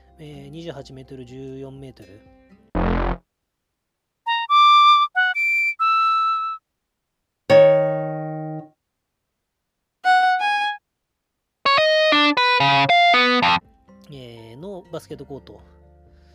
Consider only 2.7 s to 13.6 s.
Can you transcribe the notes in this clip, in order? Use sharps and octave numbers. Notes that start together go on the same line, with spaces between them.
F1
A#5
D6
F#5
D7
E6
D#3 C#5
F#5
G#5
C#5
D#5
D4
B4
C#3
F5
B3
F2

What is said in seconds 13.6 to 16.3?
えー、のバスケットコート